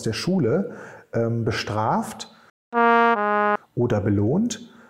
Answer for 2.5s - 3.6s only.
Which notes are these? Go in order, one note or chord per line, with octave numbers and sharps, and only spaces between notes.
A#3
G#3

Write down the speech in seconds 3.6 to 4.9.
oder belohnt.